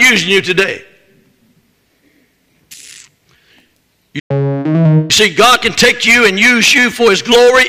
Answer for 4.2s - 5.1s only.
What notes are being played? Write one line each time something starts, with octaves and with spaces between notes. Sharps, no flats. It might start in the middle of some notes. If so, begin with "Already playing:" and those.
C#3
D#3
E3
D#3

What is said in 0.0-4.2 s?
using you today. You